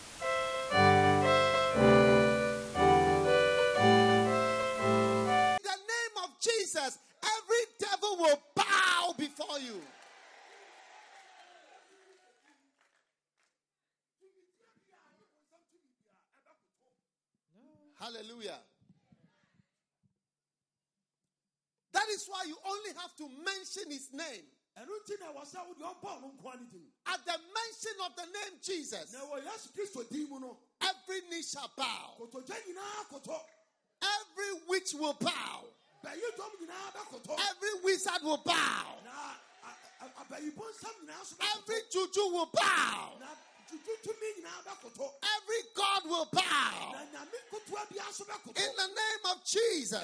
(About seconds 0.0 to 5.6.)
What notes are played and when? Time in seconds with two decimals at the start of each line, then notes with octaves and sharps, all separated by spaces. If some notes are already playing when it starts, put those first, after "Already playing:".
0.21 C5 E5
0.71 G2 D3 G3 D5 F#5
1.22 C5 E5
1.73 D2 C3 G3 B4 D5
2.74 E2 D3 G3 D5 F#5
3.25 B4 D5
3.75 A2 G3 D5 F#5
4.26 C5 E5
4.77 A2 G3 C5 E5
5.27 D5 F#5